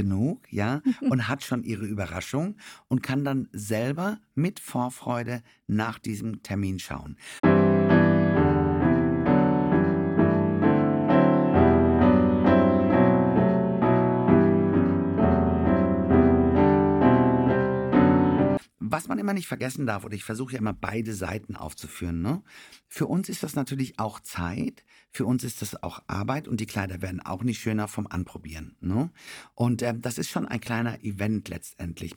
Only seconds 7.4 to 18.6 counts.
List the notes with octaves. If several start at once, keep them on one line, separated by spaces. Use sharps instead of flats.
G2 E3 G3 C4 E4
G2 E3 B3 D4
E2 D3 G3
C3 E3 B3 E4
D3 F#3 B3 D4
F#2 E3 G3
G2 E3 A3
D3 A3 C4 E4
D3 F#3 C4 E4
E2 B2 G3 B3 E4
G2 F#3 B3 D4
G2 F#3 C4 E4
B2 F#3 C4 E4
C3 F#3 A3
B2 F#3 B3 E4
G2 E3 G3 B3 E4
F#2 E3 G3 B3
E2 C3 F#3 A3
G2 F#3 C4 E4
E2 C3 G3 B3 E4
D3 G3 D4
B2 G3 C4 E4
C3 G3 C4
F#2 D3 F#3 B3
C3 G3 D4